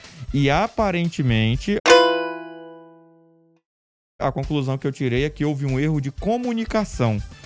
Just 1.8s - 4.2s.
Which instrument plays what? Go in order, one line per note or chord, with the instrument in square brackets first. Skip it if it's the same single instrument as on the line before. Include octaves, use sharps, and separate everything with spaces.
[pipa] E3 F4 B4